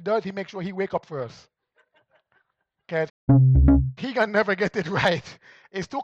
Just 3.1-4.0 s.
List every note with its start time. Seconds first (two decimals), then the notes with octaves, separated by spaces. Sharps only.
3.29 C3 C#4
3.55 C#2
3.68 C#4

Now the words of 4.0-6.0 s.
he can never get it right. It's too